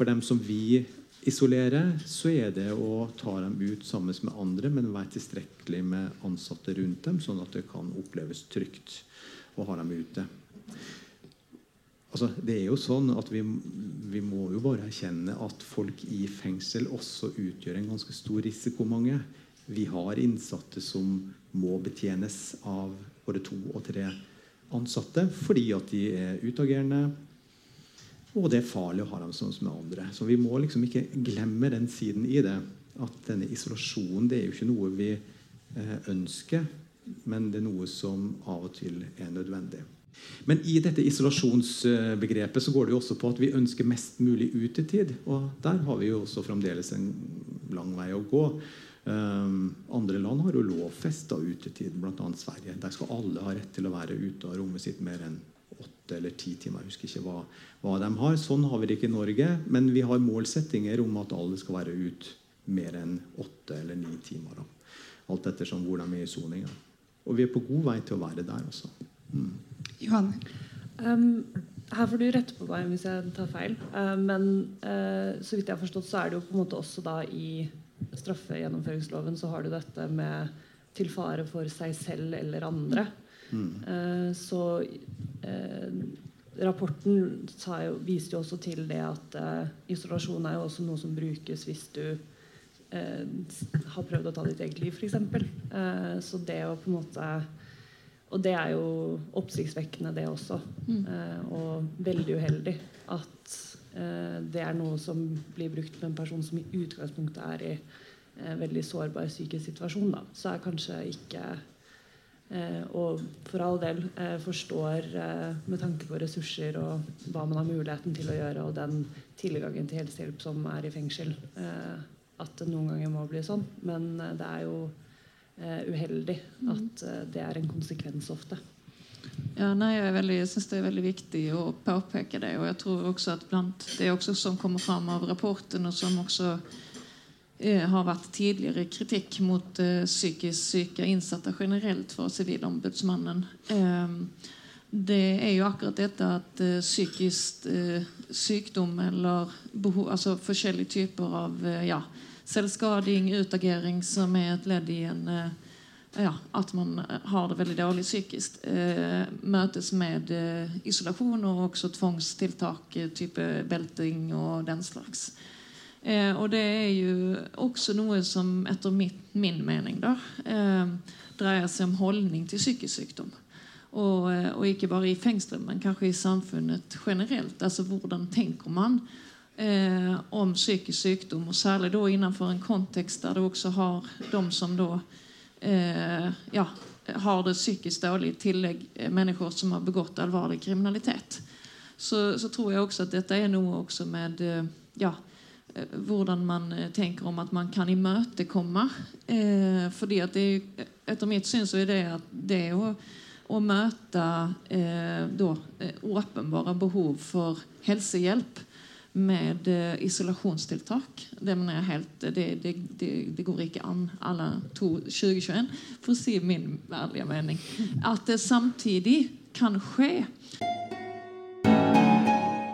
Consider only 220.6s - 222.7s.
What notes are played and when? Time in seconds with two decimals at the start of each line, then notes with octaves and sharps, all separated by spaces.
220.61 F5
220.91 F#4
221.64 E3 G3 A3 C#4 D#4 F#4
221.94 D3 F#3 D#4 G#5 A5
222.25 C#5 D#5 G#5